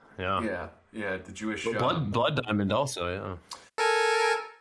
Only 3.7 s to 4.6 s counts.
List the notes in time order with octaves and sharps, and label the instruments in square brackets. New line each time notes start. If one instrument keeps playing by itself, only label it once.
[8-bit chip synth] A4 A#4 G#5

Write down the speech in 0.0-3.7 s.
Yeah. Yeah, yeah, the Jewish. Blood um, Blood Diamond also, yeah.